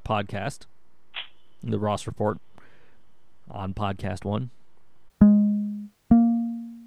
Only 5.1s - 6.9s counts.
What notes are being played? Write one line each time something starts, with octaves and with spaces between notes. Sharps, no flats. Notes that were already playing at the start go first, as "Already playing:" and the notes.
G#3
A#3